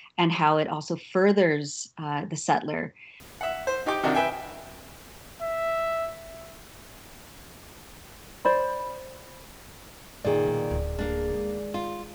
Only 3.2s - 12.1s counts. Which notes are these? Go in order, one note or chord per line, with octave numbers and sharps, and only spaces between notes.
E5 F#5
C5
D#4 G4 G5 D6
C3 D#3 D4 F#4 A#4
B4 E5 G5 G#5
E5
C5 D5 B5
A#2 D3 D#3 G#4 D5
B2 F#3
D1 D2
A#3 D4
D#3 G#3
F4